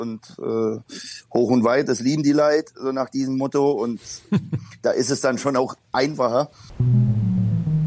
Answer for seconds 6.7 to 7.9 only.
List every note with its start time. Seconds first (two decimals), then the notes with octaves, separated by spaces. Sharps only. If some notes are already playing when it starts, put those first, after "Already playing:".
6.80 B2
6.93 G#3
7.08 A2
7.22 F#3
7.37 A2
7.51 E3
7.66 D#3